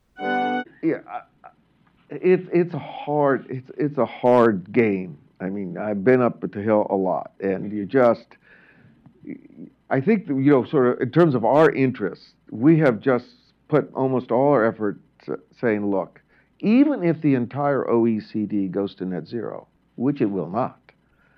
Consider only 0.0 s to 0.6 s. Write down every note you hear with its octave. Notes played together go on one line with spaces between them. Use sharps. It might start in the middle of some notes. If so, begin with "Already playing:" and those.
D3 G3 B3 D4 F#5